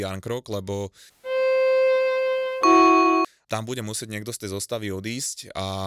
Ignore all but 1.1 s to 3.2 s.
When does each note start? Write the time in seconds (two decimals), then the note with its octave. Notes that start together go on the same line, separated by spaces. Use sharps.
1.27 C5
2.63 E4 F#4 C#6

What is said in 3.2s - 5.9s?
tam bude musieť niekto z tej zostavy odísť a